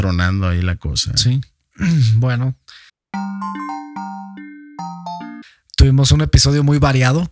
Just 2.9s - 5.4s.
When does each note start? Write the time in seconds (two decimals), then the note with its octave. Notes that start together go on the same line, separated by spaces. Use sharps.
3.14 G3 G5 A#5
3.41 A5 C6
3.55 D4 C6
3.69 G5 A#5
3.96 G3 G5 A#5
4.37 D4
4.79 F3 G5 A#5
5.06 F5 A5
5.20 A#3 D4